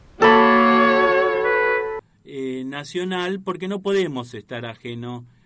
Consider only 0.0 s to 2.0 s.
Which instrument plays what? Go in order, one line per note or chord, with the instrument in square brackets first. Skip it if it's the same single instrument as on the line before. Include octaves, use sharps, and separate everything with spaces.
[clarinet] A#3 [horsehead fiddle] F#4 C#5 [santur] A4 B5
[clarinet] B4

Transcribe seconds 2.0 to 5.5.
eh, nacional, porque no podemos estar ajeno